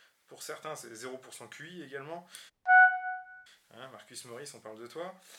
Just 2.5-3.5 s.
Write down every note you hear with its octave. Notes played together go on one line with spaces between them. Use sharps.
F#5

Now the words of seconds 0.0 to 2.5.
Pour certains, c'est 0% QI également.